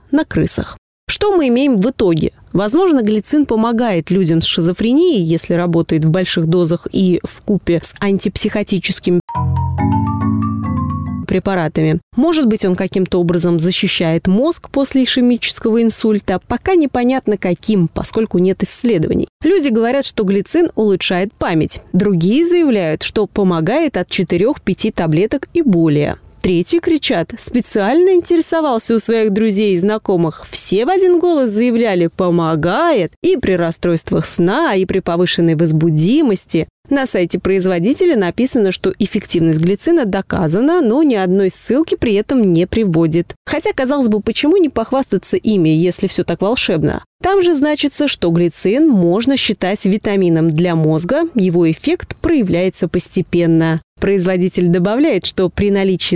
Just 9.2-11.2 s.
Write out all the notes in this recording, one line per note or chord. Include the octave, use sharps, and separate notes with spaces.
A#5
F2 C3 F3 B5
A#5
G#2 F3 A3 C#4 G#5
A5
D6
G#2 F3 A3 C#4 C#6
D6
F2 D3 G3 B3 C#6
C6
C#6
G3 B3